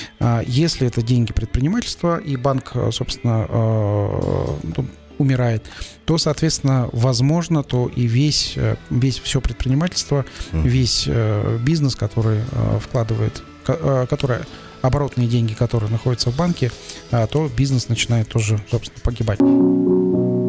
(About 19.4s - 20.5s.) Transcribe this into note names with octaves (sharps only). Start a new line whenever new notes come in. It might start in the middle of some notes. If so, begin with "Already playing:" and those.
Already playing: B2 C#4
F#3
F#3
B2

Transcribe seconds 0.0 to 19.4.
А, если это деньги предпринимательства, и банк, э, собственно, э, ну, умирает, то, соответственно, возможно, то и весь, э, весь все предпринимательство, весь э, бизнес, который э, вкладывает, э, которое оборотные деньги, которые находятся в банке, а, то бизнес начинает тоже, собственно, погибать.